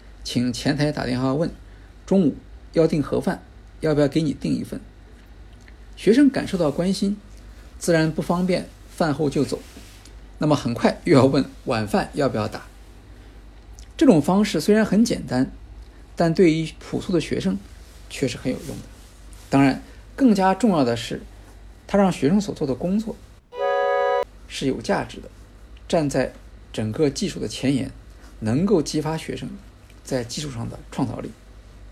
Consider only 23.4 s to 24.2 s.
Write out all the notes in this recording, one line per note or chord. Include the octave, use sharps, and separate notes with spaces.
G#4 B4 C#5 F#5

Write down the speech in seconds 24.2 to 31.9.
是有价值的，站在整个技术的前沿。能够激发学生在技术上的创造力。